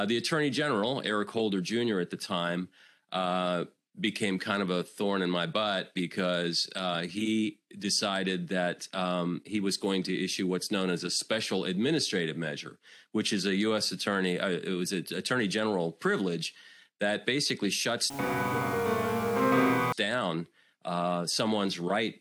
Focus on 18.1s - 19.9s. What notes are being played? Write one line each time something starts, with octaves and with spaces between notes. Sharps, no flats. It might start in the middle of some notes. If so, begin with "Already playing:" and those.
Already playing: C#3
G2 B2 B3
G2 A#3
A#2 A3
A#3
G#3 A#3
C3 C4
B2 E3 B3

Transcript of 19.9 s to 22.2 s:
down uh, someone's right